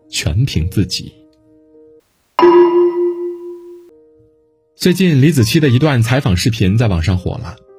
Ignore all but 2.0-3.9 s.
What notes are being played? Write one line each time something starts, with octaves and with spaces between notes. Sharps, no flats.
F4 B5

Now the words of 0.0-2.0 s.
全凭自己。